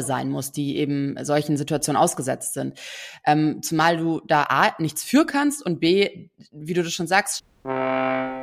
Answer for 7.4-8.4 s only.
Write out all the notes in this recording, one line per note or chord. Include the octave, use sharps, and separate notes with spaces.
C3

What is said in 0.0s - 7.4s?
sein muss, die eben solchen Situationen ausgesetzt sind. Ähm, zumal du da A, nichts für kannst und B, wie du das schon sagst,